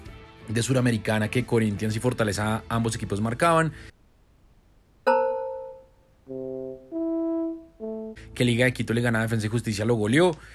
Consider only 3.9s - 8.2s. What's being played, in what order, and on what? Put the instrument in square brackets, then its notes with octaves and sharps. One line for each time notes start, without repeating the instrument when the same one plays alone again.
[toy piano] A#4 C5 A5 A#5
[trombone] C3
E4
A3